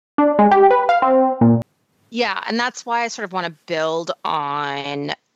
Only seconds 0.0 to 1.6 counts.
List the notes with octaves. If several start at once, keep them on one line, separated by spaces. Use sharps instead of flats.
D4
G#3
G4
B4
F5
C4
A#2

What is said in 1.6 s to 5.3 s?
Yeah, and that's why I sort of want to build on